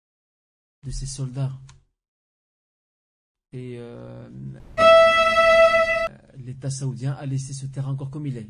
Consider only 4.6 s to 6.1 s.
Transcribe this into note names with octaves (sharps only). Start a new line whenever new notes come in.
E5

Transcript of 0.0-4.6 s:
de ces soldats. Et euh,